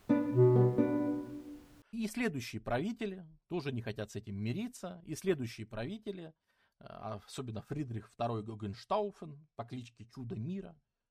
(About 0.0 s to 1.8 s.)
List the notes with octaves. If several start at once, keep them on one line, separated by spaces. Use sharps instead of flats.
B3 D4
B2
G3 B3
B3 D4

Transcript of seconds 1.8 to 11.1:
И следующие правители тоже не хотят с этим мириться, и следующие правители особенно Фридрих II Гогенштауфен по кличке Чудо мира,